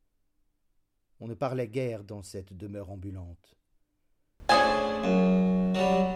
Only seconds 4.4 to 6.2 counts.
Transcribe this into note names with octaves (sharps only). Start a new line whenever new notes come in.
A3 C#4 D4 G#4 C5 G#5
F#2
F#3 G3